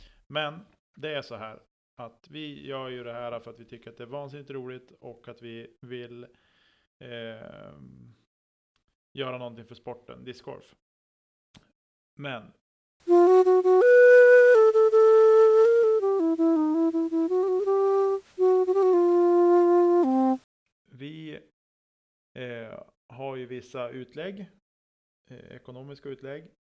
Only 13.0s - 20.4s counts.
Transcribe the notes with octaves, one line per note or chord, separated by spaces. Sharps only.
F4
F#4
F#4
F#4
B4
A4
A4
A4
A#4
A4
G4
E4
E4
D#4
E4
E4
E4
F#4
G4
F#4
G#4
G4
F#4
F#4
G4
F#4
F4
C4